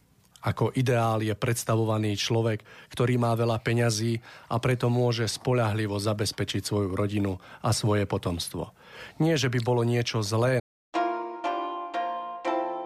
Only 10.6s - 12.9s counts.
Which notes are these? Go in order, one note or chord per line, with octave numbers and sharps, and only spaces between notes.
E3 A#3 F4 A#4
E3 G3 D4 F4
F3 A#3 F4
F3 C4 E4 A4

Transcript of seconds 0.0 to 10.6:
Ako ideál je predstavovaný človek, ktorý má veľa peňazí a preto môže spolahlivo zabezpečiť svoju rodinu a svoje potomstvo. Nie, že by bolo niečo zlé